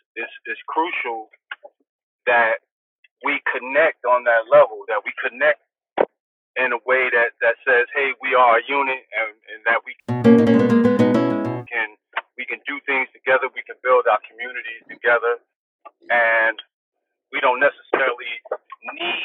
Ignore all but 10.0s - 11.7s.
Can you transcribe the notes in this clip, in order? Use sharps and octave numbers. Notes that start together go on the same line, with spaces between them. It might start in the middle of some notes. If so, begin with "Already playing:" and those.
B2
B2 A#3 C#4
B2 D#4
A#3 C#4
G#3
B3
G#3 A#3
G#3 B3
B2 B3 D#4
B2 C#4 E4
G#3
B2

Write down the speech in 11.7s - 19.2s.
can we can do things together, we can build our communities together and we don't necessarily